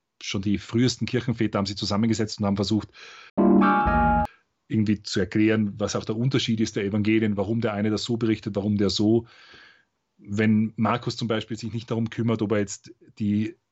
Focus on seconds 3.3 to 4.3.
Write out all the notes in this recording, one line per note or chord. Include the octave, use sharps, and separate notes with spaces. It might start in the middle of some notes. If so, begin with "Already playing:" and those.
G3 G#3 A#3 D4 E4 F4
G#5 C#6 D6 E6 F6 G6
A1 D#2 D#5 G#5 F6